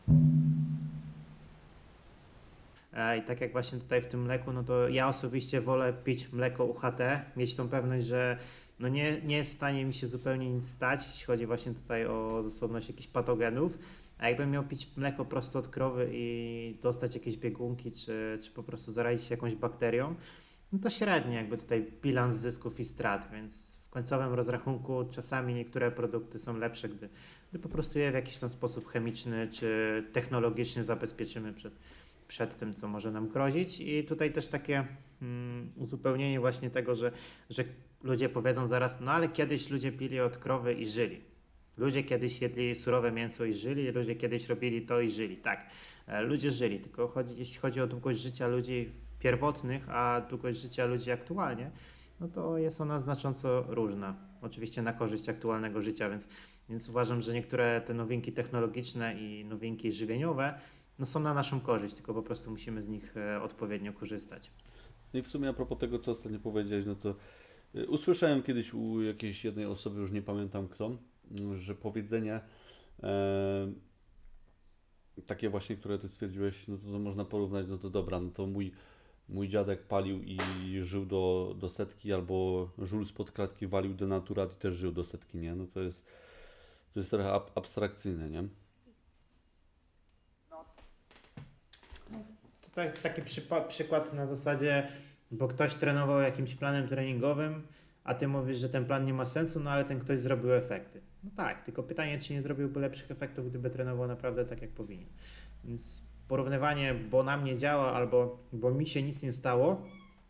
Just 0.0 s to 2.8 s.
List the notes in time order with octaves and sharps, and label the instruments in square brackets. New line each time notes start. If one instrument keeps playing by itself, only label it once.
[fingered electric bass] D2 D#3 B3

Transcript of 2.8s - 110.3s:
e, i tak jak właśnie tutaj w tym mleku, no to ja osobiście wolę pić mleko UHT, mieć tą pewność, że no nie, nie jest w stanie mi się zupełnie nic stać, jeśli chodzi właśnie tutaj o zasobność jakichś patogenów, a jakbym miał pić mleko prosto od krowy i dostać jakieś biegunki, czy, czy po prostu zarazić się jakąś bakterią, no to średnie jakby tutaj bilans zysków i strat, więc w końcowym rozrachunku czasami niektóre produkty są lepsze, gdy, gdy po prostu je w jakiś tam sposób chemiczny czy technologiczny zabezpieczymy przed, przed tym, co może nam grozić. I tutaj też takie mm, uzupełnienie właśnie tego, że, że ludzie powiedzą zaraz, no ale kiedyś ludzie pili od krowy i żyli. Ludzie kiedyś jedli surowe mięso i żyli, ludzie kiedyś robili to i żyli. Tak, e, ludzie żyli, tylko chodzi, jeśli chodzi o długość życia ludzi pierwotnych, a długość życia ludzi aktualnie, no to jest ona znacząco różna. Oczywiście na korzyść aktualnego życia, więc, więc uważam, że niektóre te nowinki technologiczne i nowinki żywieniowe no są na naszą korzyść, tylko po prostu musimy z nich e, odpowiednio korzystać. No i w sumie a propos tego, co ostatnio powiedziałeś, no to y, usłyszałem kiedyś u jakiejś jednej osoby, już nie pamiętam kto, że powiedzenie e, takie właśnie, które ty stwierdziłeś, no to, to można porównać, no to dobra, no to mój, mój dziadek palił i żył do, do setki, albo żul spod kratki walił denaturat i też żył do setki, nie? No to jest, to jest trochę ab, abstrakcyjne, nie? To jest taki przykład na zasadzie, bo ktoś trenował jakimś planem treningowym, a ty mówisz, że ten plan nie ma sensu, no ale ten ktoś zrobił efekty. No tak, tylko pytanie, czy nie zrobiłby lepszych efektów, gdyby trenował naprawdę tak, jak powinien. Więc porównywanie, bo nam nie działa, albo bo mi się nic nie stało,